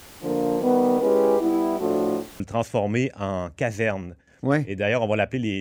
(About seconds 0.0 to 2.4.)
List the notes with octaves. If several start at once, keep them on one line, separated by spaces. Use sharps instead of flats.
D3 F3 A#3
D#3 G3 B3
G#3 C#4 E4 G4 B4
G3 B3 E4
A2 F3 A3 D4 F#4